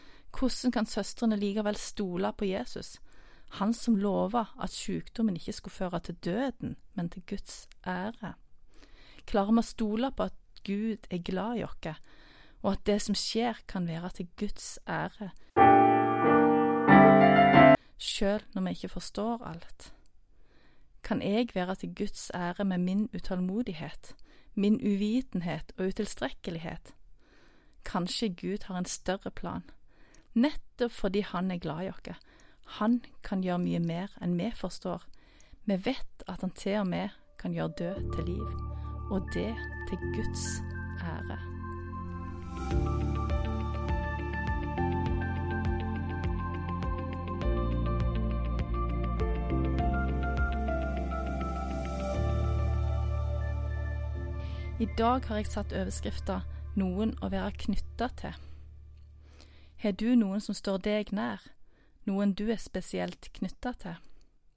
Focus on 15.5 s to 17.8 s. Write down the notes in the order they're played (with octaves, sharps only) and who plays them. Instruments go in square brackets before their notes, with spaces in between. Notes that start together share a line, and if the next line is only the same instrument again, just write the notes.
[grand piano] A#2 A3 D4 G4
E3 A#3 D4
D3 G3 C4 E4 A4
A4
F5
F5
D3 A3 C4 E4 F5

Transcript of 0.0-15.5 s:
Hvordan kan søstrene likevel stole på Jesus, han som lova at sykdommen ikke skulle føre til døden, men til Guds ære? Klarer vi å stole på at Gud er glad i oss, og at det som skjer, kan være til Guds ære,